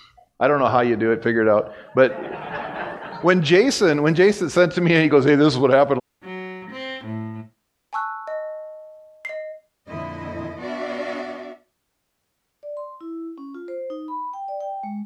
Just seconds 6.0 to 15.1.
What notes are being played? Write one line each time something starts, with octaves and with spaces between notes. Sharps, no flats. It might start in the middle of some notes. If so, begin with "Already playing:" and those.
F#3
C4
A2
G#5 A5 C#6 E6 F#6
D#5
D#5 C7
F2 A#2 D3 E4 D#5
B3 D4 F#4 D5 E5 F5
D5
C6
E4
C#4
F4
C5
D#4
B5
G5
D5
G5
G#3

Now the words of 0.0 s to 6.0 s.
I don't know how you do it. Figure it out. But when Jason, when Jason sent to me and he goes, "Hey, this is what happened